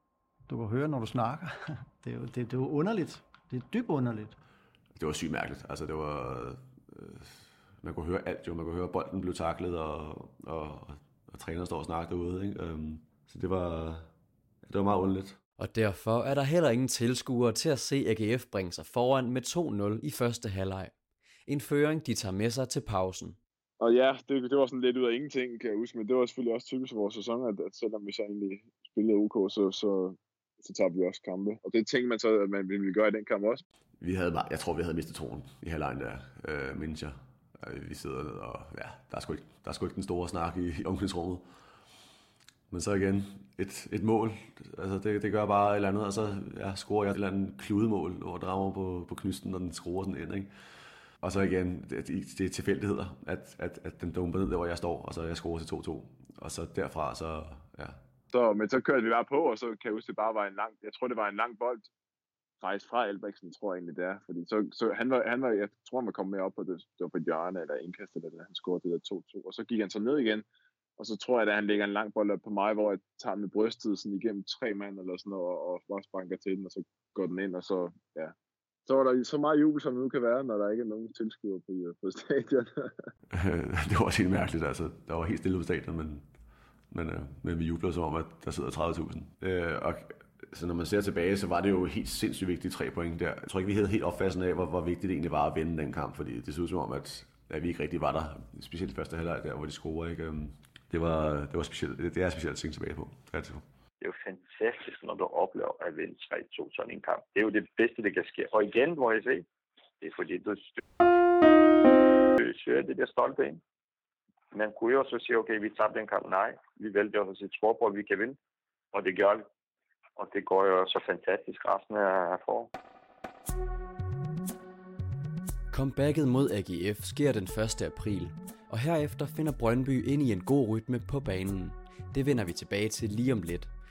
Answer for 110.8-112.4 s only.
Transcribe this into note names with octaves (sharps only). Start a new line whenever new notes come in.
F4
D#4
C4